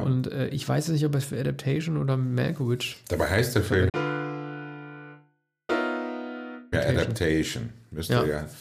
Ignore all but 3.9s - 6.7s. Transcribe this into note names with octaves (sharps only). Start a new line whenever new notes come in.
D3 F4 B4
B3 D#4 F4 A#4 C#5 E5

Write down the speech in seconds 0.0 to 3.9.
und äh, ich weiß nicht, ob es für Adaptation oder Malkovich Dabei heißt der Film